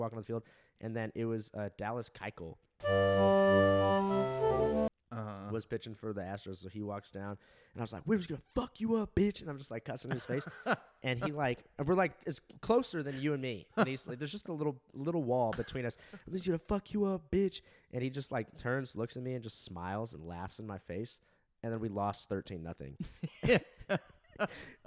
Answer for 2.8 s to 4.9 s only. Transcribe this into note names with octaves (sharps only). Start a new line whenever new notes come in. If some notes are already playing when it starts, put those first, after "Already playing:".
G2 D5
G3
G2
G3
C3 E5
D2 A4
G4
A4
A3